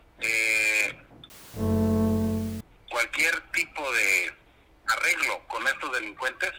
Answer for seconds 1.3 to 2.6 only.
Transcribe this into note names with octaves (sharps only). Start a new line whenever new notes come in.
F#1 A3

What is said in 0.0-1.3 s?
eh,